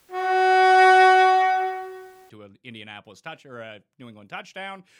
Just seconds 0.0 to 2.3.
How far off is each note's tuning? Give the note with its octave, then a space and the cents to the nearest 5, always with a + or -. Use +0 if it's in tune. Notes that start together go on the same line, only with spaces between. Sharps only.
F#4 +20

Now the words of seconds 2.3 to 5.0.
to an Indianapolis touch or a New England touchdown.